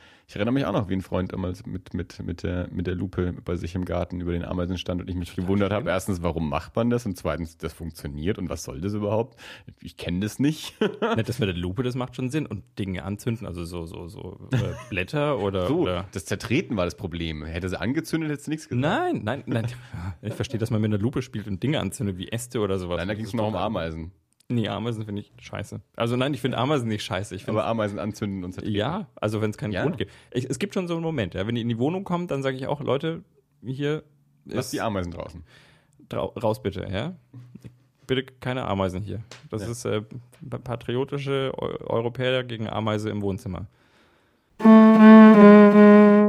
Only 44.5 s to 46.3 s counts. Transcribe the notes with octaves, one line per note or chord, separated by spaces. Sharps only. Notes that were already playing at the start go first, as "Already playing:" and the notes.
A3
A3
G#3
G#3